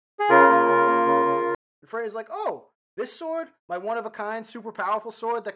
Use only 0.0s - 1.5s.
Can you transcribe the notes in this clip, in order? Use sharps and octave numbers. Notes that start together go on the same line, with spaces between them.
G#4
C#3 F4 A#4
A#3
C#3
A#3
C#3
C#3